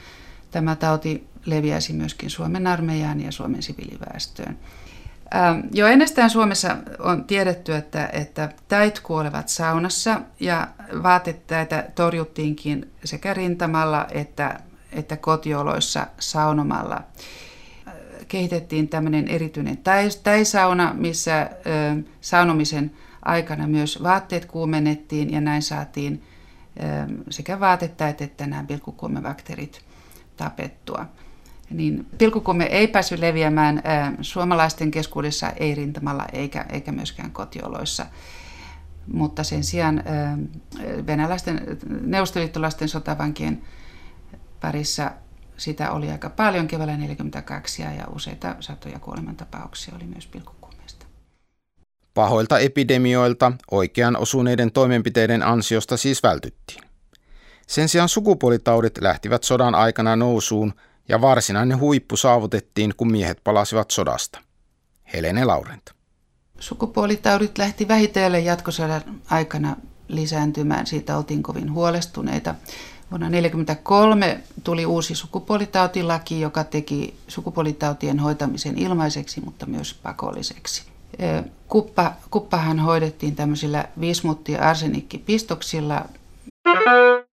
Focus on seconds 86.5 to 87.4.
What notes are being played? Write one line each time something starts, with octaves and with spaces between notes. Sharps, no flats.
F4
F#3
A4
B3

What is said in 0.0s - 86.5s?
tämä tauti leviäisi myöskin Suomen armeijaan ja Suomen siviiliväestöön. Ähm, jo ennestään Suomessa on tiedetty, että, että täit kuolevat saunassa ja vaatettäitä torjuttiinkin sekä rintamalla että, että kotioloissa saunomalla. Kehitettiin tämmöinen erityinen täisauna, missä saunomisen aikana myös vaatteet kuumennettiin ja näin saatiin sekä vaatettäet että nämä pilkkukuumebakteerit tapettua niin pilkukumme ei päässyt leviämään suomalaisten keskuudessa, ei rintamalla eikä, eikä myöskään kotioloissa. Mutta sen sijaan venäläisten, neuvostoliittolaisten sotavankien parissa sitä oli aika paljon keväällä 1942 ja useita satoja kuolemantapauksia oli myös pilkkukuumesta. Pahoilta epidemioilta oikean osuneiden toimenpiteiden ansiosta siis vältyttiin. Sen sijaan sukupuolitaudit lähtivät sodan aikana nousuun– ja varsinainen huippu saavutettiin, kun miehet palasivat sodasta. Helene Laurent. Sukupuolitaudit lähti vähitellen jatkosodan aikana lisääntymään. Siitä oltiin kovin huolestuneita. Vuonna 1943 tuli uusi sukupuolitautilaki, joka teki sukupuolitautien hoitamisen ilmaiseksi, mutta myös pakolliseksi. Kuppa, kuppahan hoidettiin tämmöisillä vismutti- ja arsenikkipistoksilla.